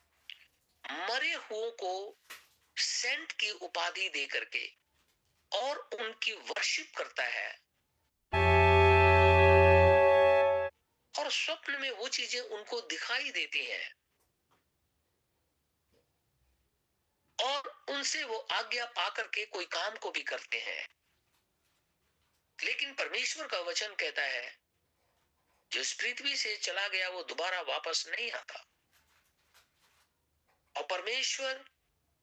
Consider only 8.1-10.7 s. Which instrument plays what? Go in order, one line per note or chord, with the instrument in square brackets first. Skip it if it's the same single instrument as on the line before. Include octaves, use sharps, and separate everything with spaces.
[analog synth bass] F2 [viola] G4 [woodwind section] C#5 [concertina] E5 G#5 A5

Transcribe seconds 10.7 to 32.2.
और स्वप्न में वो चीज़ें उनको दिखाई देती हैं। और उनसे वो आज्ञा पाकर के कोई काम को भी करते हैं। लेकिन परमेश्वर का वचन कहता है जो इस पृथ्वी से चला गया वो दोबारा वापस नहीं आता। और परमेश्वर